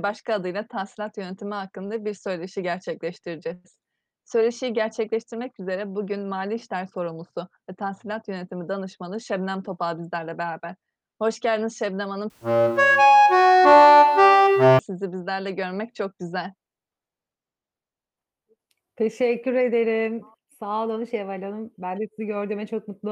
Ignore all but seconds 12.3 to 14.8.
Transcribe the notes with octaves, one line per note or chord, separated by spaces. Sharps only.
A#2
C#5
G#5
F#4
D4
G4
C3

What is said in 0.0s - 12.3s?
başka adıyla tahsilat yönetimi hakkında bir söyleşi gerçekleştireceğiz. Söyleşiyi gerçekleştirmek üzere bugün Mali İşler Sorumlusu ve Tahsilat Yönetimi Danışmanı Şebnem Topal bizlerle beraber. Hoş geldiniz Şebnem Hanım.